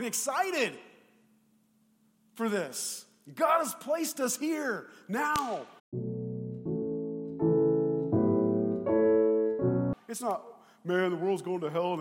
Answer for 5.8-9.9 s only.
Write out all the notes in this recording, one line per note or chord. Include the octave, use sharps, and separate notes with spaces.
B2 F#3 A3
E3 A3 C#4 F#4
C#3 E3 A3 E4 A4
A2 F#3 B3 E4 G4
A3 E4 A4 C#5
B2 F#3 C#4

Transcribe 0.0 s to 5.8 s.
excited for this. God has placed us here now.